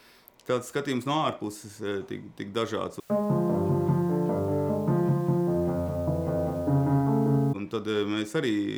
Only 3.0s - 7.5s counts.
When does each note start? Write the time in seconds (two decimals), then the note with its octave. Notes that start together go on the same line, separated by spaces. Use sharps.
3.10 G#3
3.30 F3
3.50 G2
3.69 F3
3.89 F3
4.09 D3
4.29 G2
4.48 D3
4.68 G#3
4.88 F3
5.09 F3
5.28 F3
5.47 F2
5.67 F2
5.88 F2
6.07 E3
6.27 F2
6.47 F2
6.67 C#3
6.86 C#3
7.07 A3
7.26 C#3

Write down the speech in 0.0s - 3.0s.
tāds skatījums no ārpuses tik, tik dažāds.